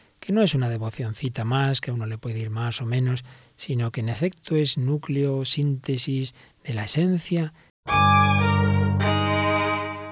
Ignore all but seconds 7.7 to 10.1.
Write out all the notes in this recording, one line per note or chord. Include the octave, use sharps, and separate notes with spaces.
G1 G#5 D6
A#4
G#3 D#4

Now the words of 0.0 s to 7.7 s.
que no es una devocioncita más, que a uno le puede ir más o menos, sino que en efecto es núcleo, síntesis de la esencia